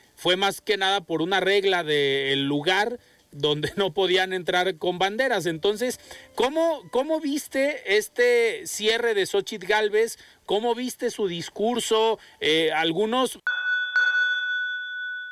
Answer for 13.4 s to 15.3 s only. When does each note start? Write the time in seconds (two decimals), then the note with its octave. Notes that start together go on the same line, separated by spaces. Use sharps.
13.47 F#6
13.96 F#6